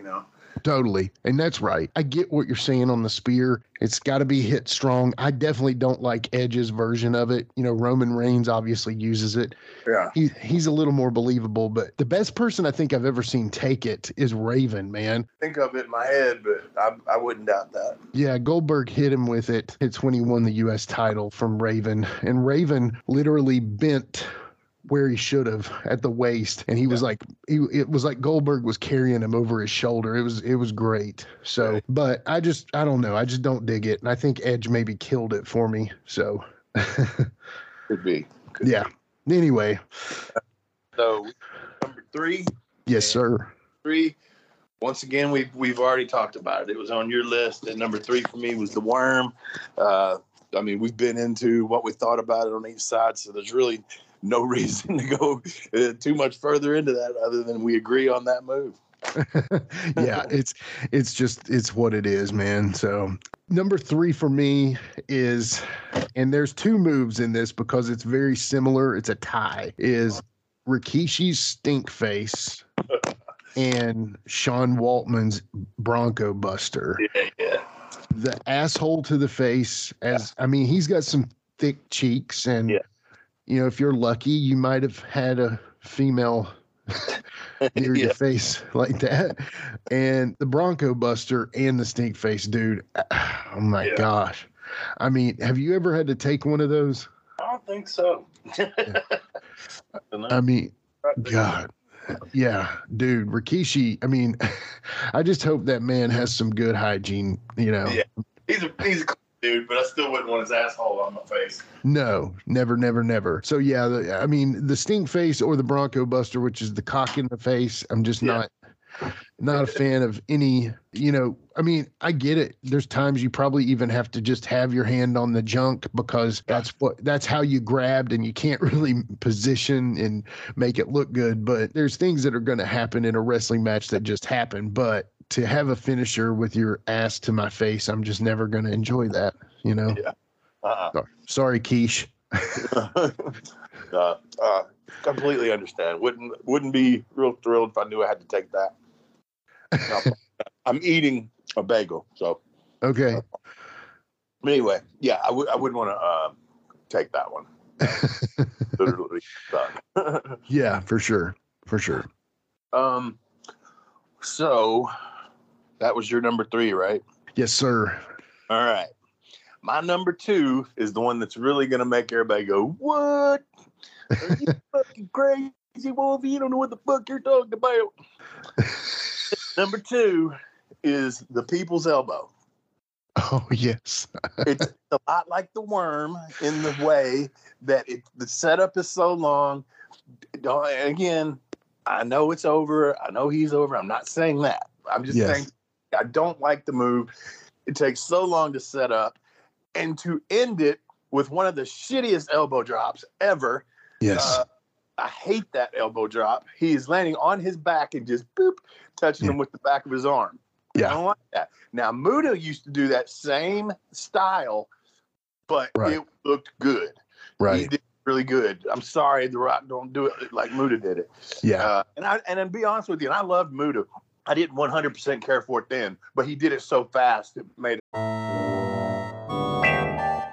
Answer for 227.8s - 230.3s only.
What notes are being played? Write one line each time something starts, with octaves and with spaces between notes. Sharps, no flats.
A2 E5 A#5
G2 A#2
C#2 G2 D3 B3 C#6
D#2 G4 E5
D5 G5 A5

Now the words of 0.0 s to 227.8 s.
You know. Totally. And that's right. I get what you're saying on the spear. It's got to be hit strong. I definitely don't like Edge's version of it. You know, Roman Reigns obviously uses it. Yeah. He he's a little more believable, but the best person I think I've ever seen take it is Raven, man. Think of it in my head, but I, I wouldn't doubt that. Yeah, Goldberg hit him with it. It's when he won the US title from Raven. And Raven literally bent where he should have at the waist, and he was like, he, it was like Goldberg was carrying him over his shoulder. It was it was great. So, Right. but I just I don't know. I just don't dig it, and I think Edge maybe killed it for me. So, Could be. Could yeah. Anyway, So number three, yes, sir. three. Once again, we've we've already talked about it. It was on your list, and number three for me was the worm. Uh, I mean, we've been into what we thought about it on each side, so there's really no reason to go uh, too much further into that, other than we agree on that move. yeah, it's it's just it's what it is, man. So number three for me is, and there's two moves in this because it's very similar. It's a tie. Is Rikishi's stink face and Sean Waltman's Bronco Buster. Yeah, yeah, The asshole to the face, as I mean, he's got some thick cheeks, and Yeah. You know, if you're lucky, you might have had a female near Yeah. your face like that. And the Bronco Buster and the stink face, dude. Oh my Yeah. gosh. I mean, have you ever had to take one of those? I don't think so. I mean, God. Yeah, dude, Rikishi. I mean, I just hope that man has some good hygiene, you know. Yeah. he's a he's a dude, but I still wouldn't want his asshole on my face. No, never, never, never. So yeah, the, I mean, the stink face or the Bronco Buster, which is the cock in the face. I'm just Yeah. not not a fan of any. You know, I mean, I get it. There's times you probably even have to just have your hand on the junk because that's what that's how you grabbed, and you can't really position and make it look good. But there's things that are going to happen in a wrestling match that just happen. But to have a finisher with your ass to my face, I'm just never going to enjoy that. You know. Yeah. Uh-uh. Sorry, Sorry, Quiche. uh, uh, completely understand. Wouldn't wouldn't be real thrilled if I knew I had to take that. No, I'm eating a bagel, so Okay. anyway, yeah, I w- I wouldn't want to uh, take that one. Literally. Yeah, for sure. For sure. um, so that was your number three, right? Yes, sir. All right. My number two is the one that's really going to make everybody go, What? Are you fucking crazy, Wolfie? You don't know what the fuck you're talking about. number two is the people's elbow. Oh, yes. It's a lot like the worm in the way that it, the setup is so long. And again, I know it's over. I know he's over. I'm not saying that. I'm just Yes. saying I don't like the move. It takes so long to set up and to end it with one of the shittiest elbow drops ever. Yes. Uh, I hate that elbow drop. He's landing on his back and just boop, touching him with the back of his arm. Yeah. I don't like that. Now, Muda used to do that same style, but Right. it looked good. He Right. did really good. I'm sorry, The Rock don't do it like Muda did it. Yeah. Uh, and I and to be honest with you, and I loved Muda. I didn't 100% care for it then, but he did it so fast it made